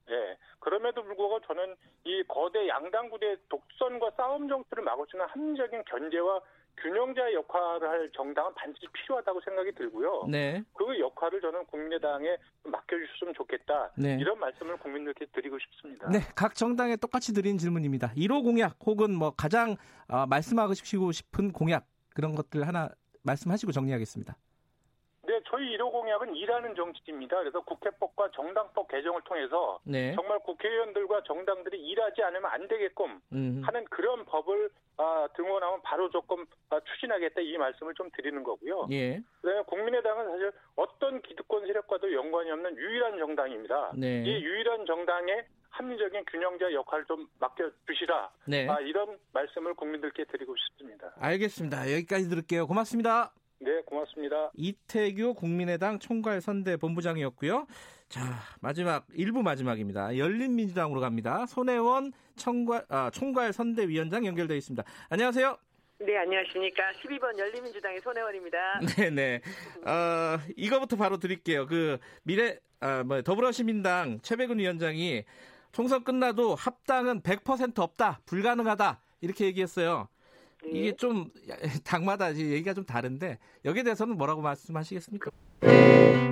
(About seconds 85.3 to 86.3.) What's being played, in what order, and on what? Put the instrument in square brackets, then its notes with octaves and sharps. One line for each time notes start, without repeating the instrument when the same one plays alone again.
[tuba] A1 [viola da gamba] C3 B3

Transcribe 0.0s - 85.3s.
예. 그럼에도 불구하고 저는 이 거대 양당 구대 독선과 싸움 정치를 있는 합리적인 견제와 균형자 역할을 할 정당은 반드시 필요하다고 생각이 들고요. 네. 그 역할을 저는 국민의당에 맡겨주셨으면 좋겠다. 네. 이런 말씀을 국민들께 드리고 싶습니다. 네, 각 정당에 똑같이 드린 질문입니다. 1호 공약 혹은 뭐 가장 어, 말씀하고 싶은 공약 그런 것들 하나 말씀하시고 정리하겠습니다. 네, 저희 1호 공약은 일하는 정치입니다. 그래서 국회법과 정당법 개정을 통해서 네. 정말 국회의원들과 정당들이 일하지 않으면 안 되게끔 음흠. 하는 그런 법을 아, 등원하면 바로 조금 아, 추진하겠다 이 말씀을 좀 드리는 거고요. 예. 그다음에 국민의당은 사실 어떤 기득권 세력과도 연관이 없는 유일한 정당입니다. 네. 이 유일한 정당의 합리적인 균형자 역할을 좀 맡겨주시라. 네. 아, 이런 말씀을 국민들께 드리고 싶습니다. 알겠습니다. 여기까지 들을게요. 고맙습니다. 네, 고맙습니다. 이태규 국민의당 총괄 선대 본부장이었고요. 자, 마지막 1부 마지막입니다. 열린민주당으로 갑니다. 손혜원 총괄 아, 총괄 선대위원장 연결되어 있습니다. 안녕하세요. 네, 안녕하십니까. 12번 열린민주당의 손혜원입니다. 네, 네. 어, 이거부터 바로 드릴게요. 그 미래 아, 뭐 더불어시민당 최백은 위원장이 총선 끝나도 합당은 100% 없다. 불가능하다. 이렇게 얘기했어요. 네. 이게 좀 당마다 얘기가 좀 다른데 여기에 대해서는 뭐라고 말씀하시겠습니까?